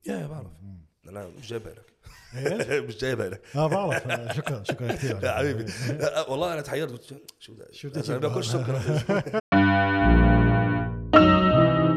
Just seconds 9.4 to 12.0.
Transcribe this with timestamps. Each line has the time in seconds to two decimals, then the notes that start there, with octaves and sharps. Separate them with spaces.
9.52 G2
10.03 A#1
11.13 C#2 F#2 F#3 D#4 E6
11.50 C3 E3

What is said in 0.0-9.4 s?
yeah yeah بعرف. أنا مش جايبها لك. إيش؟ مش جايبها لك. آه بعرف. شكرا شكرا كثير. يا حبيبي. لا، والله أنا تحيرت. قلت شو ده شو بدي أنا أجيب؟ باكل سكر.